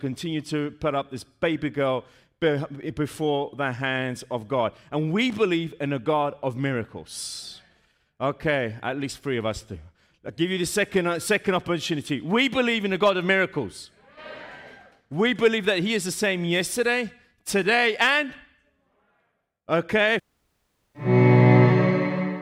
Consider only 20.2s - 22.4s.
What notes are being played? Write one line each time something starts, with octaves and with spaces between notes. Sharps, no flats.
B2 D3 F#3